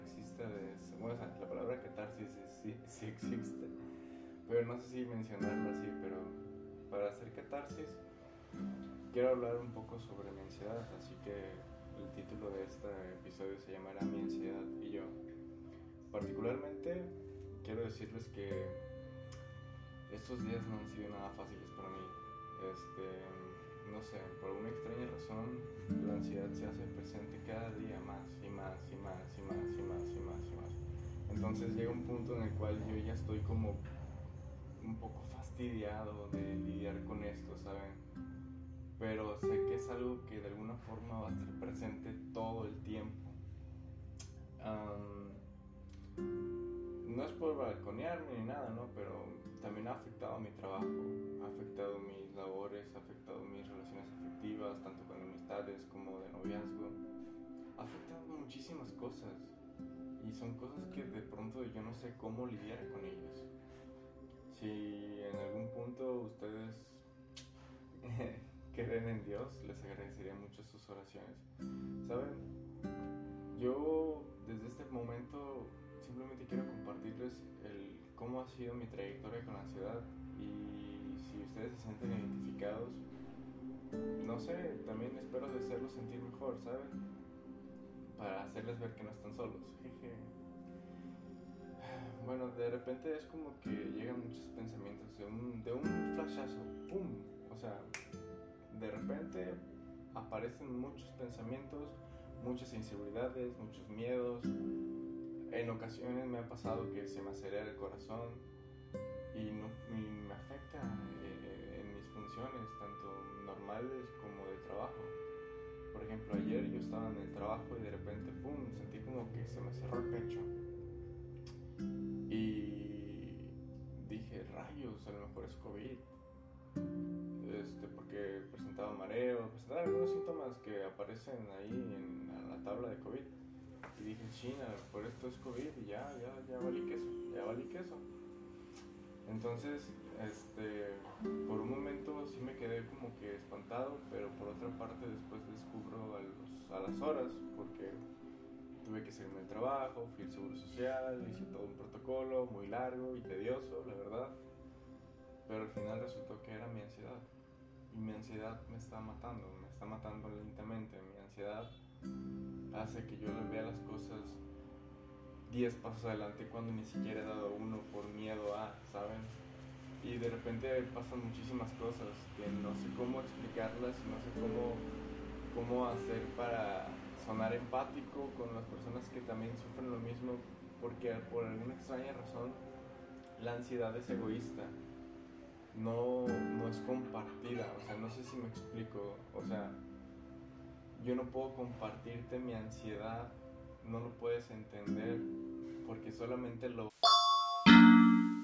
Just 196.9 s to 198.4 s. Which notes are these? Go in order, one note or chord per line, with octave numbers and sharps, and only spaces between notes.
F5 C#6 E6
F#3 A#3 C#4 D4